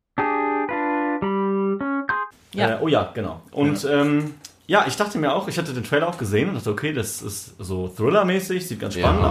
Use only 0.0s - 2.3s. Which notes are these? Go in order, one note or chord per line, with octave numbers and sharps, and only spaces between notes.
D4 G4 G#4
D4 F4 B4
G3 B5
C#4
G#4 C6 G6